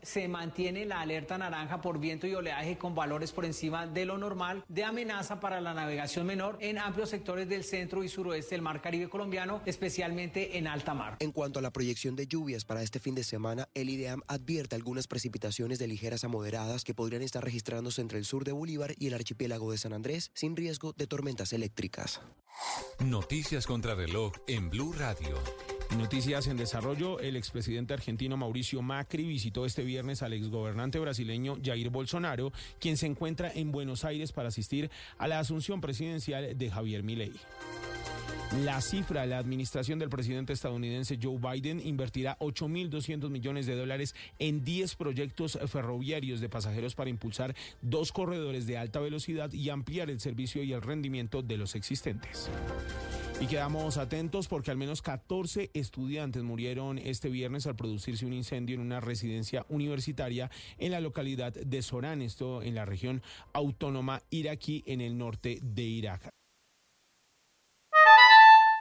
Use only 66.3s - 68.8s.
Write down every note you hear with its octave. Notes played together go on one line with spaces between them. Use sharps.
D#5
A5
B5
A5